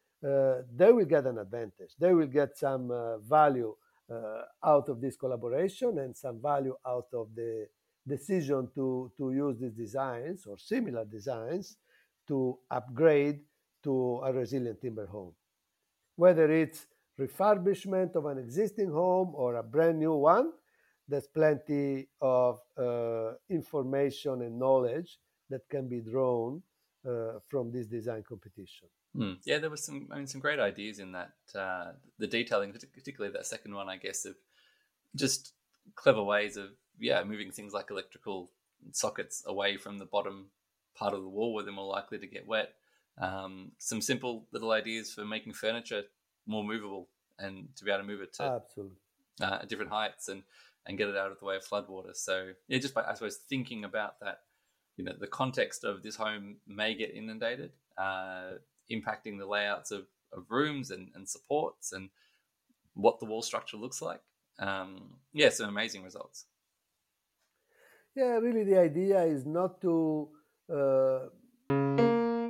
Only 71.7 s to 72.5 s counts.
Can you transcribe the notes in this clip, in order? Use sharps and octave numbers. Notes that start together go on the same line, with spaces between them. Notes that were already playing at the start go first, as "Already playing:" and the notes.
Already playing: C#3
A#3